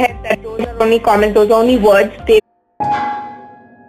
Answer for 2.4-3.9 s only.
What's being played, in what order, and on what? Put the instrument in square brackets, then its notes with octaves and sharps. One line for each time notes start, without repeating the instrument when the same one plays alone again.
[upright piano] G#5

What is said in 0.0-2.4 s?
head that those are only comments those are only words they